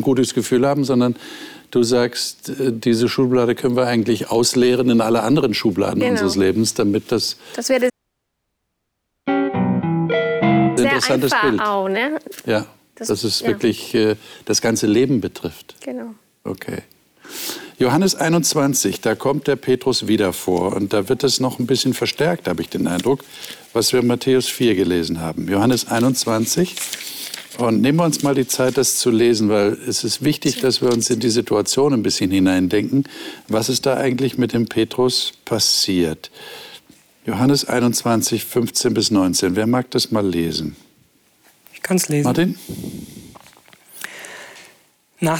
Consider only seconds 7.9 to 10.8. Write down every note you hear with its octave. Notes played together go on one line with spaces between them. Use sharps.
C#4 G4
G2 B2 F#3
E3
A#4 B4 E5
F#2 C#3 G#3 E4 F5